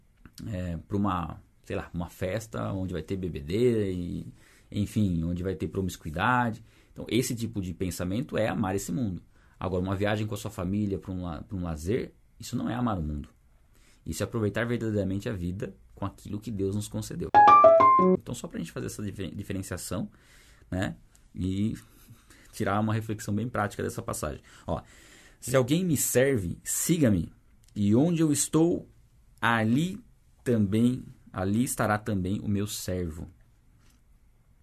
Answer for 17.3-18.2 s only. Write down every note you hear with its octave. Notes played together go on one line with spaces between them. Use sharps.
G#5
D6
E5
C6
F#3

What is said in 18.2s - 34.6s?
Então, só para a gente fazer essa diferenciação, né? E tirar uma reflexão bem prática dessa passagem. Ó, se alguém me serve, siga-me, e onde eu estou, ali também, ali estará também o meu servo.